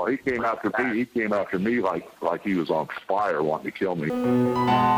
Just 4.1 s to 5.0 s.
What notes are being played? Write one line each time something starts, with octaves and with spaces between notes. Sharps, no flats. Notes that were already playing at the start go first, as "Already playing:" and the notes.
Already playing: B3
B2
B2
B5
G#3 F#5 A5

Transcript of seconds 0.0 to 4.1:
Oh, he came after me. He came after me like like he was on fire, wanting to kill me.